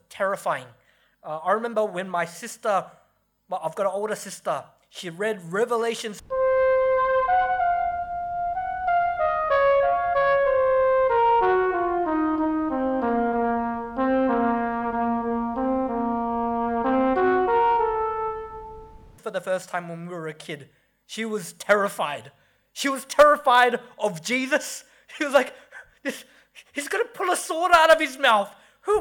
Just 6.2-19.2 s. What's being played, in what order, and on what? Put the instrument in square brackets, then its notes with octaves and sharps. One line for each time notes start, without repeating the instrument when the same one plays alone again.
[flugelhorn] C5
F#5
F5
F5
F#5
F5
D#5
C#5
F5
C#5
C5
A#4
F#4
F4
D#4
D#4
C4
A#3
A#3
C4
A#3
A#3
A#3
C4
A#3
C4
F#4
A#4
A4